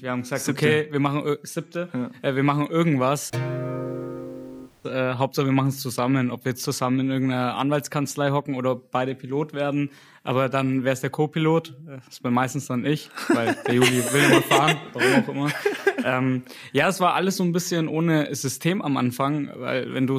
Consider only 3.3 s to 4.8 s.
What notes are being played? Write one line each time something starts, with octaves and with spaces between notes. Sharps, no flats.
C3 D#3 F4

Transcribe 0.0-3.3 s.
Wir haben gesagt, Siebte. okay, wir machen ir- siebte, äh, wir machen irgendwas.